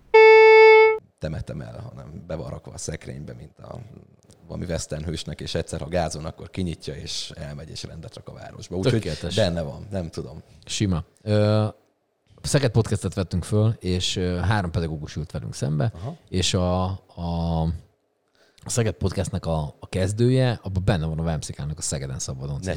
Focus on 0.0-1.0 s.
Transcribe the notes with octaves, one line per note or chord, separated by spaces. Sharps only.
A4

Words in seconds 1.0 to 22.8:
temetem el, hanem be van rakva a szekrénybe, mint a valami western hősnek, és egyszer, ha gázon, akkor kinyitja, és elmegy, és rendet rak a városba. Úgyhogy benne van, nem tudom. Sima. Ö, Szeged podcastet vettünk föl, és három pedagógus ült velünk szembe, Aha. és a, a, a Szeged podcastnek a, a kezdője, abban benne van a Vemszikának a Szegeden Szabadon című